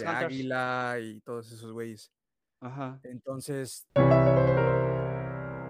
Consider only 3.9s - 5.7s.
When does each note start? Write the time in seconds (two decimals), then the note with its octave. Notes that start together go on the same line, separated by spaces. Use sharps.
3.96 C2 C3 E3 G3 C#5
4.11 E5
4.26 C#5
4.36 C5
4.47 C5
4.57 A#4
4.67 C5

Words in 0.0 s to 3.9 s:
X-Hunters. Águila y todos esos güeyes. Ajá. Entonces,